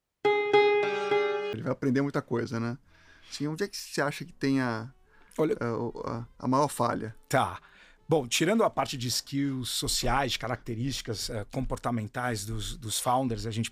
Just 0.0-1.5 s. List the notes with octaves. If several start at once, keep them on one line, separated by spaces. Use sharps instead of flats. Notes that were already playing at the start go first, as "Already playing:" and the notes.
G#4
G#4
G3
G#4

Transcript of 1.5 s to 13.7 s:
Ele vai aprender muita coisa, né? Assim, onde é que você acha que tem a, Olha... a, a, a maior falha? Tá. Bom, tirando a parte de skills sociais, características uh, comportamentais dos, dos founders, a gente